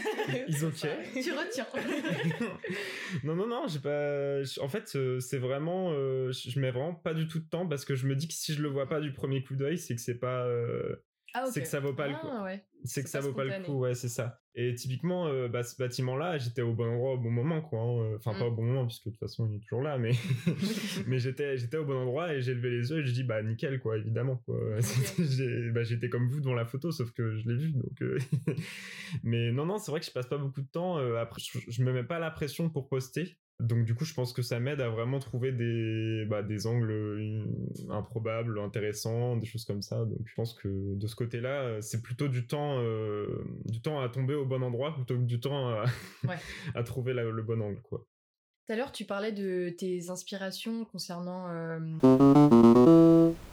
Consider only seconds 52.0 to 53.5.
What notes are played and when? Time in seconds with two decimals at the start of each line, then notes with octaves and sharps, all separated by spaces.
52.03 C3
52.19 C#3
52.35 D3
52.51 A#2
52.63 A#2
52.75 B2
52.86 E3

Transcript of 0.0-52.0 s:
Ils ok. tu retiens. non, non, non, j'ai pas. En fait, euh, c'est vraiment. euh, je je mets vraiment pas du tout de temps parce que je me dis que si je le vois pas du premier coup d'œil, c'est que c'est pas. Ah, c'est que ça vaut pas le coup. Ah ouais. C'est que ça vaut pas le coup, ouais, c'est ça. Et typiquement, euh, bah, ce bâtiment-là, j'étais au bon endroit au bon moment, quoi. hein. Enfin, pas Mm. au bon moment, puisque de toute façon, il est toujours là, mais, mais j'étais, j'étais au bon endroit et j'ai levé les yeux et j'ai dit, bah, nickel, quoi, évidemment, quoi. Bah, j'étais comme vous devant la photo, sauf que je l'ai vu, donc. euh, mais non, non, c'est vrai que je passe pas beaucoup de temps. euh, après, je, je me mets pas la pression pour poster. Donc du coup, je pense que ça m'aide à vraiment trouver des, bah, des angles euh, improbables, intéressants, des choses comme ça. Donc je pense que de ce côté-là, euh, c'est plutôt du temps, euh, du temps à tomber au bon endroit plutôt que du temps à, Ouais. à trouver la- le bon angle, quoi. Tout à l'heure, tu parlais de tes inspirations concernant euh,